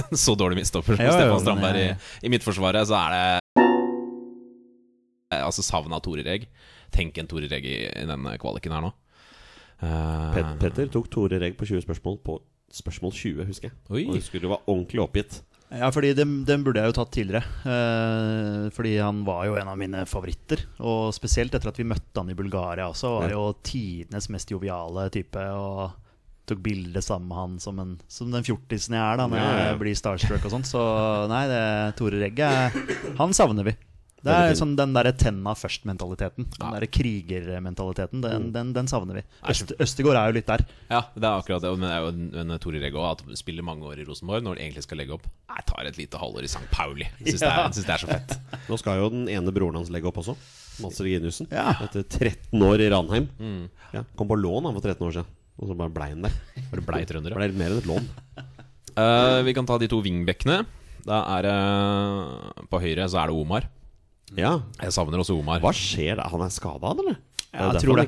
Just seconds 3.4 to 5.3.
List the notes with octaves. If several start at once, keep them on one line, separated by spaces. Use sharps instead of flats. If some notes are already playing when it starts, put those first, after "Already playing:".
B3 C#4 F4 F#4 A5 A#5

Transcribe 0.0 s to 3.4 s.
Så dårlig midtstopper som Stefan Strandberg i, i midtforsvaret. Så er det